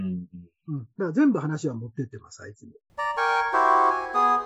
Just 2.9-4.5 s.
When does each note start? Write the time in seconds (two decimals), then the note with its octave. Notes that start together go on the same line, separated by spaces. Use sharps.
2.98 D5 A#5
3.17 A#4 G5 G#5 C#6
3.53 E4 F#4 G4 C5
3.90 G#5
4.14 B3 G#4 D#6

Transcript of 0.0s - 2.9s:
うん。うん。だから全部話は持ってってます、あいつに。